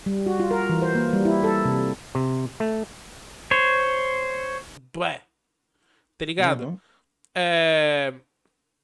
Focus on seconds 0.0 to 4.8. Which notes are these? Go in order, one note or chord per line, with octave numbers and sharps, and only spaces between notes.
G3
F#4
F4
A#4
E3
C5
A#3
G3
E4
A4
C3
C3
A3
C5 C#5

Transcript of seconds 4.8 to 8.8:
blé. Tá ligado? Uhum. É...